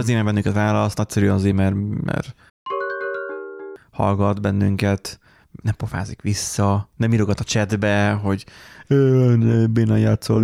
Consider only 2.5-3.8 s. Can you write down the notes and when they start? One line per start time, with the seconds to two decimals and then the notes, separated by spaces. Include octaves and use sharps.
2.66 C6
2.70 G4 A#4 C#5 C#6
2.80 F#6
2.90 G6
3.01 G4 A#4 C#5 F#6
3.14 F6
3.29 D#4 G4 A#4
3.59 D#4 G4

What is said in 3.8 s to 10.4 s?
hallgat bennünket, nem pofázik vissza, nem írogat a chatbe, hogy "Ö, ne, béna játszol.